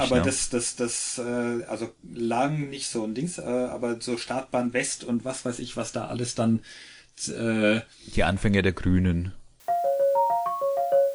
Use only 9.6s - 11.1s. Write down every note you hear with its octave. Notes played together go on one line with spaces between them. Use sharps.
F5
C#5
C#5
A#5
F5
C#6
C#5
F5
C#5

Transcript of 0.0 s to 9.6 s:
aber ne? das, das, das, äh, also lang nicht so ein Dings, äh, aber so Startbahn West und was weiß ich, was da alles dann äh, die Anfänge der Grünen.